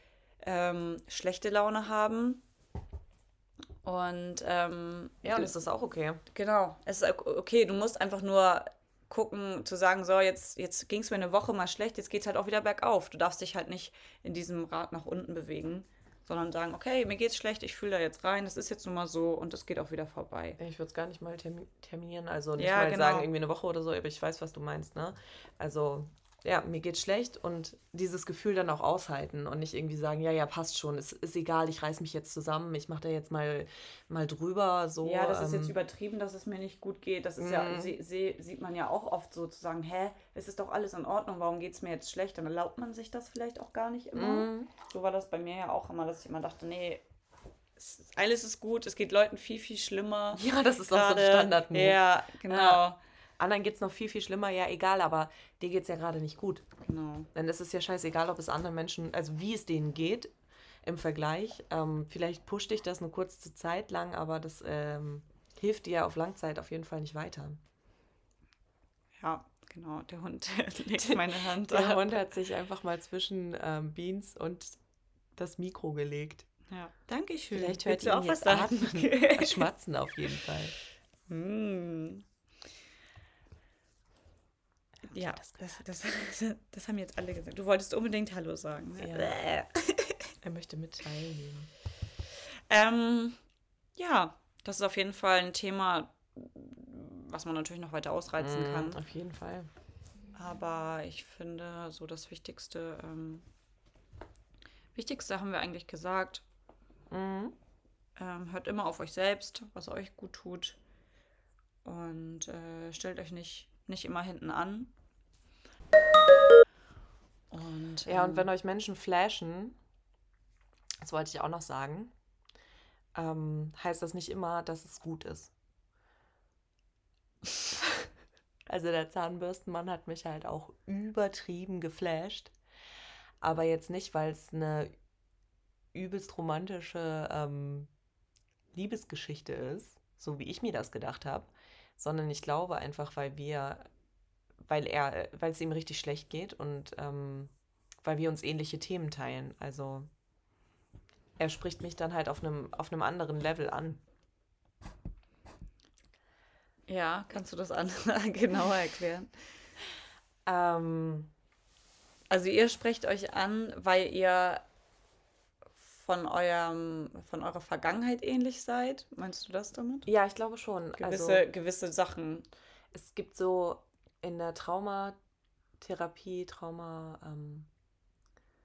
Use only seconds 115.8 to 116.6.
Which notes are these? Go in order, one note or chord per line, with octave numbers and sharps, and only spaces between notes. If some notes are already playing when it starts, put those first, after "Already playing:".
D#5
D#6
C#5
A#4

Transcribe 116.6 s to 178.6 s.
Und, ja, und ähm, wenn euch Menschen flashen, das wollte ich auch noch sagen, ähm, heißt das nicht immer, dass es gut ist. also der Zahnbürstenmann hat mich halt auch übertrieben geflasht. Aber jetzt nicht, weil es eine übelst romantische ähm, Liebesgeschichte ist, so wie ich mir das gedacht habe, sondern ich glaube einfach, weil wir, weil er, weil es ihm richtig schlecht geht und ähm, weil wir uns ähnliche Themen teilen. Also er spricht mich dann halt auf einem, auf einem anderen Level an. Ja, kannst du das andere genauer erklären? Ähm, also ihr sprecht euch an, weil ihr von eurem, von eurer Vergangenheit ähnlich seid? Meinst du das damit? Ja, ich glaube schon. Gewisse, also, gewisse Sachen. Es gibt so in der Traumatherapie, Trauma, ähm,